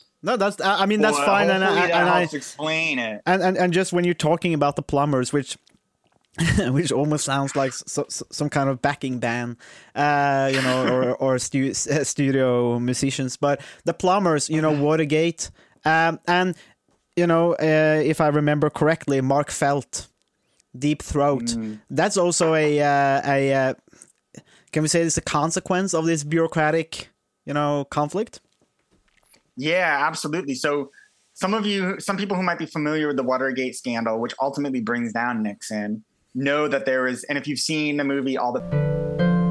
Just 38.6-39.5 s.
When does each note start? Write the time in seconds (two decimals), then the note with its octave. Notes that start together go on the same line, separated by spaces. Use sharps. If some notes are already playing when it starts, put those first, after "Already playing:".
Already playing: F3 D5
38.71 D3 B4
39.18 F3 C5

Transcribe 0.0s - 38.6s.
No, that's. I mean, that's well, fine, and, I, and I explain it. And, and and just when you're talking about the plumbers, which which almost sounds like so, so, some kind of backing band, uh, you know, or or stu- studio musicians. But the plumbers, you know, Watergate, um, and you know, uh, if I remember correctly, Mark Felt, Deep Throat. Mm. That's also a uh, a uh, can we say it's a consequence of this bureaucratic, you know, conflict? Yeah, absolutely. So some of you, some people who might be familiar with the Watergate scandal, which ultimately brings down Nixon, know that there is, and if you've seen the movie All the